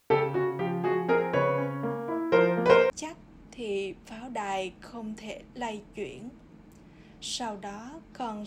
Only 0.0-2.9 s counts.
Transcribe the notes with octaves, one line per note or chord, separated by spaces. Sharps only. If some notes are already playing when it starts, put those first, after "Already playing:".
C#3 G4 A4
C#3 F#4
F3 G4
F3 F#4 G#4
C4 G#4 A#4
C#3 B4 C#5
C#4
A#3
E4
F3 A#4 C5
A#3
B4
A#4 C5